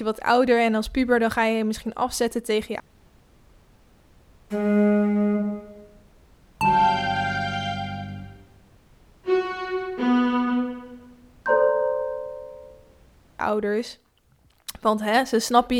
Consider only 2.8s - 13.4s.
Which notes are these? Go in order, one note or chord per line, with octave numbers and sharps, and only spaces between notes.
G#3
G1 G2 F#3 F5 G5 A5 G6
F#4
B3
A4 C5 D5 A#5 C6 G6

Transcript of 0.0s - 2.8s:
wat ouder en als puber dan ga je misschien afzetten tegen je